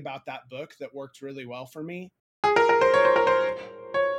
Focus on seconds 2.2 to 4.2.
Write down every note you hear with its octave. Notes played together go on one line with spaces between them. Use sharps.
G#4
A#4
A#4
C5
C#5
C5
A#4
C5
C#5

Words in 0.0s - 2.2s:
about that book that worked really well for me.